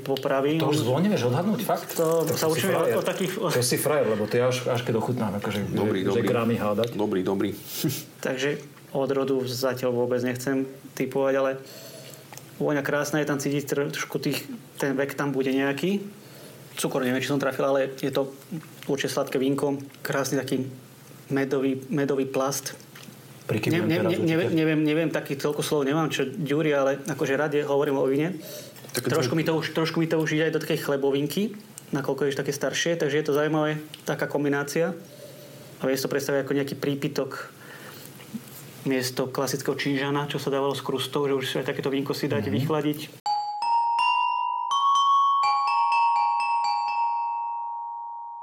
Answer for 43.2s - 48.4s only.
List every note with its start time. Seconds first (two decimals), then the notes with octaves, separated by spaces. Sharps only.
43.26 G#5
43.62 A#5
43.99 B5
44.71 C#6
44.95 C#6
45.43 G#5
45.67 A#5
45.92 A#5
46.16 G#5
46.40 A#5
46.64 G#5
46.88 A#5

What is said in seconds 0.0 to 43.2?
popraví. To už zvon nevieš odhadnúť, fakt? To, to sa učíme o, o takých... To si frajer, lebo to ja až, až keď ochutnám, akože, dobrý, že, dobrý. že grámy hádať. Dobrý, dobrý. Takže odrodu zatiaľ vôbec nechcem typovať, ale Vôňa krásna, je tam cítiť trošku tých, ten vek tam bude nejaký. Cukor neviem, či som trafil, ale je to určite sladké vínko. Krásny taký medový, medový plast. Ne, ne, ne, neviem, neviem, neviem, taký celko slov nemám, čo ďuri, ale akože rád je, hovorím o víne. trošku, mi to už, trošku mi to už ide aj do takej chlebovinky, nakoľko je také staršie, takže je to zaujímavé, taká kombinácia. A vie to predstaviť ako nejaký prípitok miesto klasického čížana, čo sa dávalo s krustou, že už si aj takéto vínko si dáte mm-hmm. vychladiť